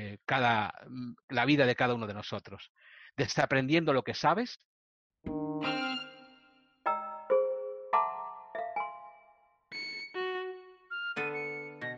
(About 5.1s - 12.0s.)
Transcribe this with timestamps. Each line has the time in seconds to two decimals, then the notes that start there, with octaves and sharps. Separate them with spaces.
5.26 D#3 D4
5.64 C4 F6
6.86 D5 D#5 G5 A#5 E6
7.30 G#4 C5
7.93 E5 F#5 A5 A#5 C6 D6
8.55 E5 F5
8.76 G#5 C6
9.73 C#7
10.15 F#4
10.91 F6
11.16 D3 B3 A4 D#7
11.34 C#7
11.81 B2 A#6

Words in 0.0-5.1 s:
cada, la vida de cada uno de nosotros. Desaprendiendo lo que sabes,